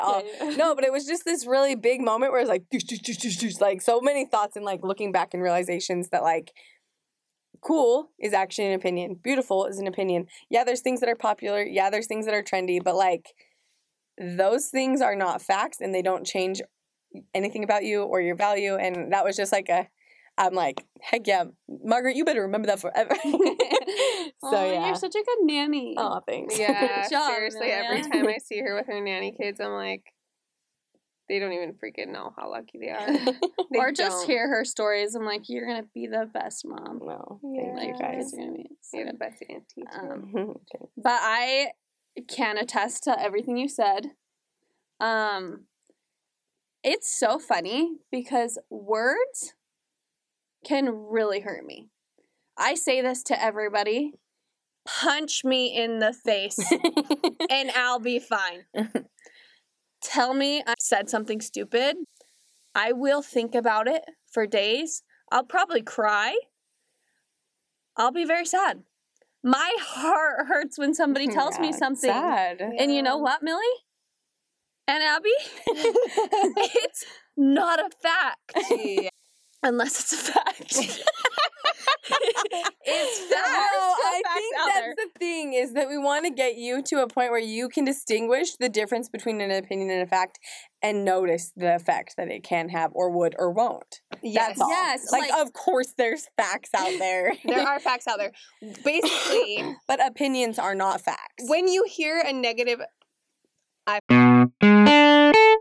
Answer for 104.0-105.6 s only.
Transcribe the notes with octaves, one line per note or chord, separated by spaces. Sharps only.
B2
G#3
D4
A4